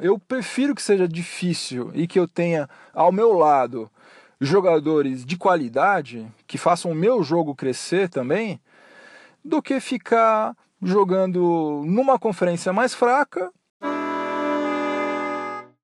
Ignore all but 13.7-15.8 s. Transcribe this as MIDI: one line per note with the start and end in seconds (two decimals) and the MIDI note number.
13.83 15.67 47
13.83 15.67 56
13.83 15.67 62
13.83 14.56 64
14.63 15.59 68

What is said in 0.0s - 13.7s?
Eu prefiro que seja difícil e que eu tenha ao meu lado jogadores de qualidade que façam o meu jogo crescer também, do que ficar jogando numa conferência mais fraca,